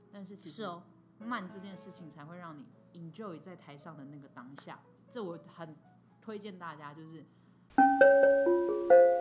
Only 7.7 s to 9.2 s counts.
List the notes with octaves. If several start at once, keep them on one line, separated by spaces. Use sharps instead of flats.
C#4
C#5
C#5
F4
G#4
C5 F5